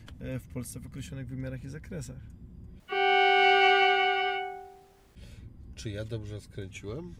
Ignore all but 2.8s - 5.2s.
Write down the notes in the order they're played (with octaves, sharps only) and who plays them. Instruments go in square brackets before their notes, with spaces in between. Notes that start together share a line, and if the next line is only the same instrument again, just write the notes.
[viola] G4 F#5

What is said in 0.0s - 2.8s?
e, w Polsce w określonych wymiarach i zakresach.